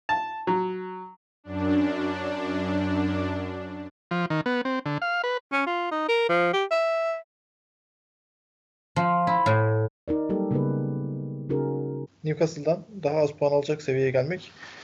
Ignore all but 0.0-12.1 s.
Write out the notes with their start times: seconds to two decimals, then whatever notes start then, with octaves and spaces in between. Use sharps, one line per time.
0.09 A5
0.47 F#3
1.44 F#2 D4
4.11 F3
4.30 D#3
4.46 B3
4.65 C4
4.86 D3
5.02 F5
5.24 B4
5.52 C#4
5.66 F4
5.91 D#4
6.08 A#4
6.29 F3
6.53 G4
6.71 E5
8.96 F3
9.27 E4
9.46 A2
10.08 D#4 A#4 D5
10.29 F#3 G3 A#3 G4 A4 A#4
10.51 C#3 A#3 B3 D#4 G#4 B4
11.49 C#3 C#4 D#4 F#4 G#4 A#4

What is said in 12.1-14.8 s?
Newcastle'dan daha az puan alacak seviyeye gelmek